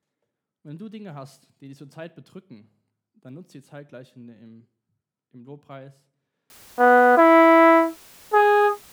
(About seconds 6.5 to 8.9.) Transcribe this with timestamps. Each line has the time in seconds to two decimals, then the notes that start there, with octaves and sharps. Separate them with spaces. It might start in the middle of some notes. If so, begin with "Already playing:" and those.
6.79 B3
7.17 E4
8.33 G#4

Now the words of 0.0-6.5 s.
wenn du Dinge hast, die dich zur Zeit bedrücken, dann nutzt die Zeit gleich in, im, im Lobpreis